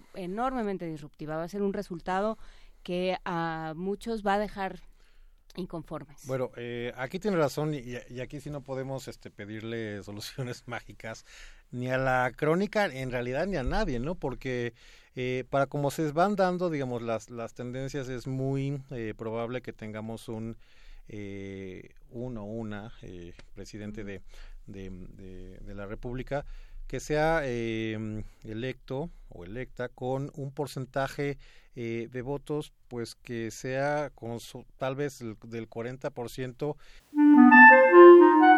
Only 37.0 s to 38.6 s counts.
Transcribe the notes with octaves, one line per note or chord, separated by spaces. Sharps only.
D4
B3
A5
C5
F4
D#4
F#5